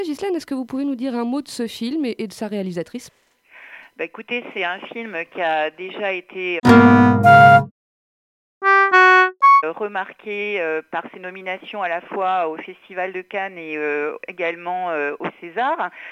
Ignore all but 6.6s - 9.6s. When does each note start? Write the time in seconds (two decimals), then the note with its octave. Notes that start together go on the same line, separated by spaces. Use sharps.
6.65 B1 G#2 A#3 B3
7.24 C#3 F5
8.64 G4
8.92 F#4
9.42 C#6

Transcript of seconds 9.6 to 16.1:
euh, remarqué euh, par ses nominations à la fois au Festival de Cannes et euh, également au César.